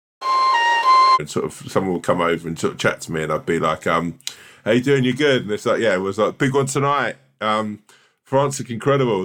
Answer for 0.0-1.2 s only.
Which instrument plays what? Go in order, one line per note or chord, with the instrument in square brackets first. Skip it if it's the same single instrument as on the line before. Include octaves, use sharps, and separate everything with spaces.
[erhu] C6
A#5
C6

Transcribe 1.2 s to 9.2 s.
and sort of someone would come over and sort of chat to me, and I'd be like, um, how you doing? You good? And it's like, yeah, it was like big one tonight. Um, France look incredible.